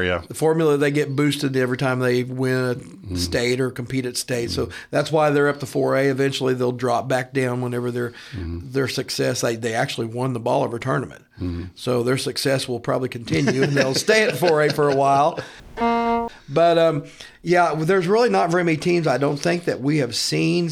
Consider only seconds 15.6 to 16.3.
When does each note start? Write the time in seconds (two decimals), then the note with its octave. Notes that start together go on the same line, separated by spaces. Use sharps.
15.78 A#3